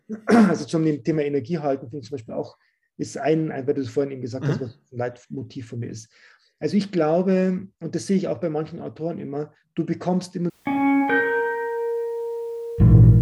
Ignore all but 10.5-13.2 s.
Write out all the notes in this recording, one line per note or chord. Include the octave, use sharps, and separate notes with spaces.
C#4
A#4 G6
A#1 G#2 E3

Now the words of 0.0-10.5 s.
Also zum Thema Energie halten finde ich zum Beispiel auch, ist ein, weil du es vorhin eben gesagt mhm. hast, was ein Leitmotiv von mir ist. Also ich glaube, und das sehe ich auch bei manchen Autoren immer, du bekommst immer